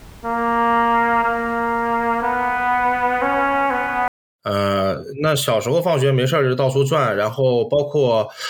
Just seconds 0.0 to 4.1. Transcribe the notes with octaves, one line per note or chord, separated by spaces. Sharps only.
A#3
A#3
B3
C#4
B3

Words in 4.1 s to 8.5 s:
呃，那小时候放学没事儿就到处转，然后包括